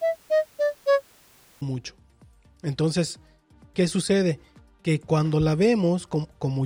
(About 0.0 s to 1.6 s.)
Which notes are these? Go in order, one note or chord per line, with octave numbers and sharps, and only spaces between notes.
E5
D#5
D5
C#5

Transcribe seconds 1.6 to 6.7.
mucho. Entonces, ¿qué sucede? Que cuando la vemos, como,